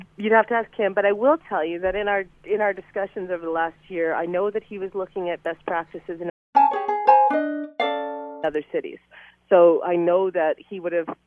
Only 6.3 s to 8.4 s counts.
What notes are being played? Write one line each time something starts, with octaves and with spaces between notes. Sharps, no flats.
C#4 G#5 A5
G4 G#4 C#5
G#4
C5 G#5 A#5
D4 D#5
C#4 A4 D5 F5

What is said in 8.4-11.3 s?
other cities. So I know that he would have